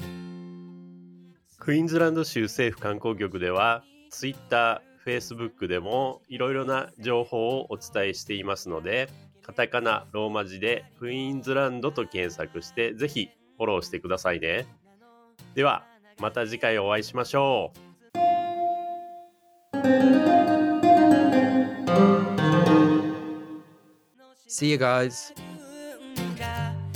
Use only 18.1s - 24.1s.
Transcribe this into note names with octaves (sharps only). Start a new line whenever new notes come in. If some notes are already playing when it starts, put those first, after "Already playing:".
F4
C#4
C4
C#4
D#4
F4
D#4
F4
D#4
C#4
C4
F3
G3
D#3
F3
D#3